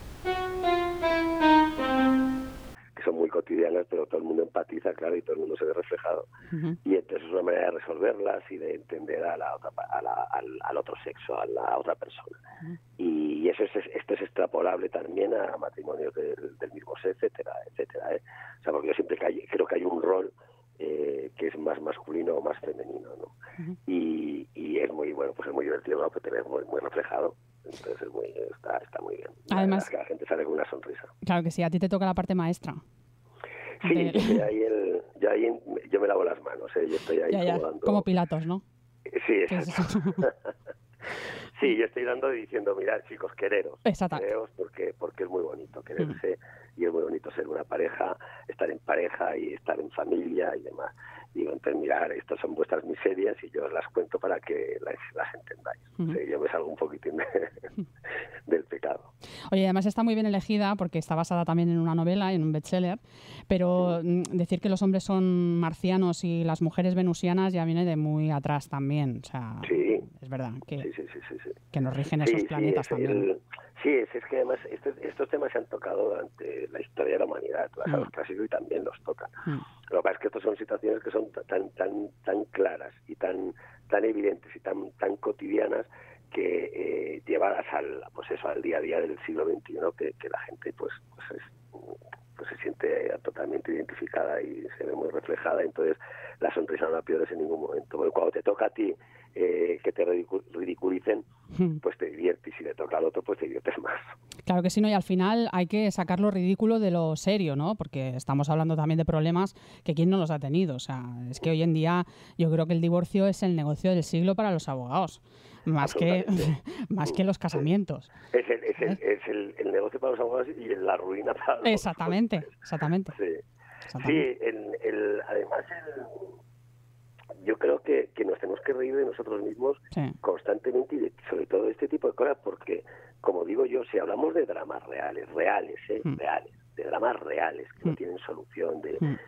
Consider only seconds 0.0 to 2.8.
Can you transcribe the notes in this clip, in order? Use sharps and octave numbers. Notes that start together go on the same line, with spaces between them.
F#4
F4
E4
D#4
C4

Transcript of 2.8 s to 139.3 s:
que son muy cotidianas, pero todo el mundo empatiza, claro, y todo el mundo se ve reflejado. Y entonces es una manera de resolverlas y de entender a la otra, al, otro sexo, a la otra persona. Y eso es, esto es extrapolable también a matrimonios del, mismo sexo, etcétera, etcétera. ¿eh? O sea, porque yo siempre creo que hay un rol eh, que es más masculino o más femenino, ¿no? y, y, es muy bueno, pues es muy divertido, ¿no? Porque te ves muy, muy reflejado entonces muy, está, está muy bien. Además, que la gente sale con una sonrisa. Claro que sí, a ti te toca la parte maestra. Sí, yo, ahí el, yo, ahí yo me lavo las manos, ¿eh? yo estoy ahí ya, Como Pilatos, ¿no? Sí, exacto. sí, yo estoy dando diciendo, mirad chicos, quereros. Quereros porque, porque es muy bonito quererse y es muy bonito ser una pareja, estar en pareja y estar en familia y demás digo, entonces mirar, estas son vuestras miserias y yo os las cuento para que las, las entendáis. yo me salgo un poquitín del pecado. Oye, además está muy bien elegida porque está basada también en una novela, en un bestseller, pero mm, decir que los hombres son marcianos y las mujeres venusianas ya viene de muy atrás también. O sea, es verdad que, que nos rigen esos planetas también. Sí, es, que además este, estos temas se han tocado durante la historia de la humanidad, a los mm. clásicos y también los tocan. Mm. Lo que pasa es que estas son situaciones que son tan tan tan claras y tan tan evidentes y tan tan cotidianas que eh, llevadas al pues eso al día a día del siglo XXI que, que la gente pues pues, pues se siente totalmente identificada y se ve muy reflejada entonces la sonrisa no la pierdes en ningún momento porque cuando te toca a ti eh, que te ridiculicen, hmm. pues te diviertes. Y si le toca al otro, pues te diviertes más. Claro que sí, ¿no? Y al final hay que sacar lo ridículo de lo serio, ¿no? Porque estamos hablando también de problemas que quién no los ha tenido. O sea, es que hoy en día yo creo que el divorcio es el negocio del siglo para los abogados. Más que, más que los casamientos. Es, el, es, el, ¿Eh? es el, negocio para los abogados y la ruina para los Exactamente, exactamente. Sí, el, además el, yo creo que, que nos tenemos que reír de nosotros mismos constantemente y sobre todo este tipo de cosas porque, como digo yo, si hablamos de dramas reales, reales, ¿eh? Mm. reales, de dramas reales que no mm. tienen solución, de mm.